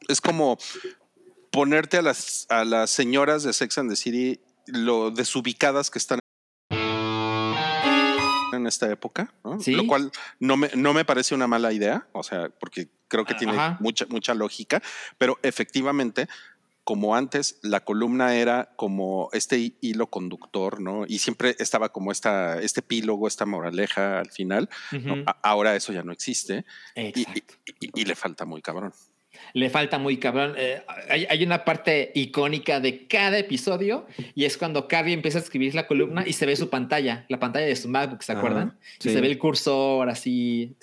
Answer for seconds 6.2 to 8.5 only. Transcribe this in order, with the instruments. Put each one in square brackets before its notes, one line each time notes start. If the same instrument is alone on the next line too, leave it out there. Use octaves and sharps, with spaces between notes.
[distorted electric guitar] A2
A#4 G5
[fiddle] C#4 D4 [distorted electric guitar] G#4
[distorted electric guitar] B5 [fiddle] D#6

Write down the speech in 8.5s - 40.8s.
en esta época, ¿no? Sí. lo cual no me, no me parece una mala idea, o sea, porque creo que tiene Ajá. mucha, mucha lógica, pero efectivamente, como antes, la columna era como este hi- hilo conductor, ¿no? Y siempre estaba como esta, este epílogo, esta moraleja al final. Ahora eso ya no existe y, y- y- y le falta muy cabrón. Le falta muy cabrón. Eh, hay, hay una parte icónica de cada episodio y es cuando Carrie empieza a escribir la columna y se ve su pantalla, la pantalla de su MacBook, ¿se Ajá, acuerdan? sí. Y se ve el cursor así.